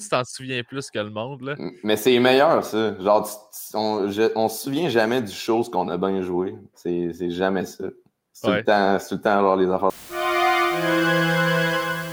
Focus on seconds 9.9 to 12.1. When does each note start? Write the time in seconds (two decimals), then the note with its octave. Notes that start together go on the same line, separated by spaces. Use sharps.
10.08 F4 D#5 F#5 C6 D6
10.70 E3 C5 F#6 G#6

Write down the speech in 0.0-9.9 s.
tu t'en souviens plus que le monde. Là. Mais c'est meilleur, ça. Genre, on, on se souvient jamais du chose qu'on a bien joué. C'est jamais ça. C'est tout, le temps, tout le temps avoir les affaires